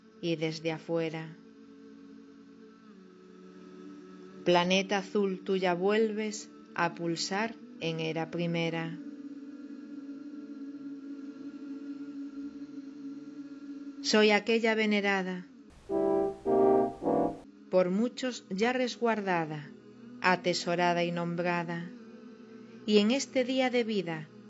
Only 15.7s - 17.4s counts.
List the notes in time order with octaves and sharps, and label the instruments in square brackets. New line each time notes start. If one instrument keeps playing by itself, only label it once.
[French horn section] D2 G3 E4 G4
D2 C3 A#3 D#4 G4
G#2 E3 A#3 C#4 D4 F#4